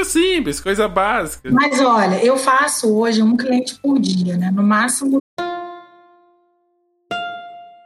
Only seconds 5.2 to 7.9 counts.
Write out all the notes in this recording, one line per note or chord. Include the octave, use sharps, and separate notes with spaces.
F4
F5